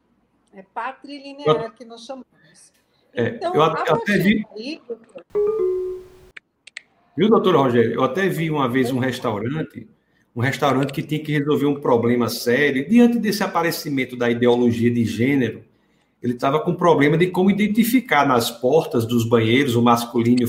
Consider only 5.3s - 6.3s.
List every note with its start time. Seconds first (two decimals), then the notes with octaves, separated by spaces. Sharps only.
5.35 G#4
5.47 A4
5.59 F#4